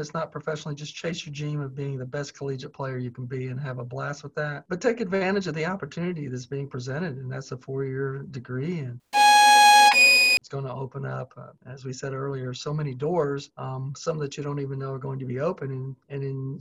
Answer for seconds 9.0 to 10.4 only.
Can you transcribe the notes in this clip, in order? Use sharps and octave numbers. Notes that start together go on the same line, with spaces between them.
G#5
D#7